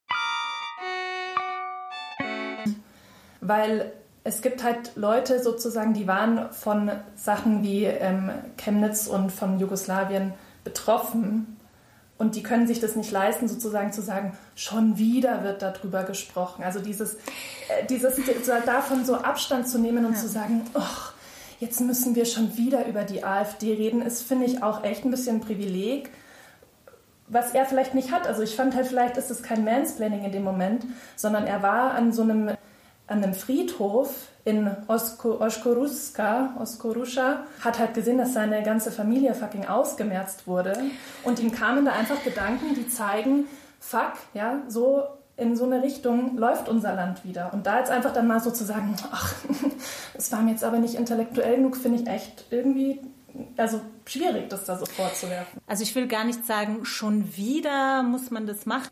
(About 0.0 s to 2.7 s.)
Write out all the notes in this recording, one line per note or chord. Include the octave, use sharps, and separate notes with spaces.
A#5 B5 D6 D#6 F6
F#4
F#5 D6
A5
A3 C#4 F#4 F#5